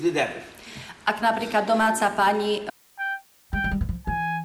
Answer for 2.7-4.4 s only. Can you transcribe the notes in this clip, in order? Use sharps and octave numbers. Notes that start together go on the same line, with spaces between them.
G5
G#3 G5
F#3
G3
E3
F3
E3 G#5